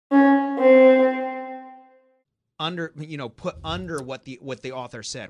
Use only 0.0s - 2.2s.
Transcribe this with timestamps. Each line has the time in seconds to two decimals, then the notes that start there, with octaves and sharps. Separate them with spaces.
0.12 C#4
0.59 C4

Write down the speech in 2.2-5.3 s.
under you know put under what the what the author said.